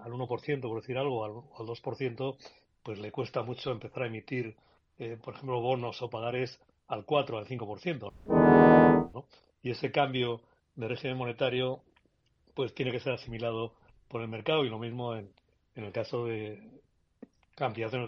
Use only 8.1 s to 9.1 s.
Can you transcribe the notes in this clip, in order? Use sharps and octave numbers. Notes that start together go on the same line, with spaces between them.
E2 B2 D3 D#3 G#3 B3